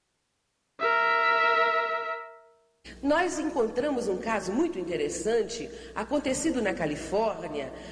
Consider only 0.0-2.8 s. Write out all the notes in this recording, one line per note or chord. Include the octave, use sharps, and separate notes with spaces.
A#4 E5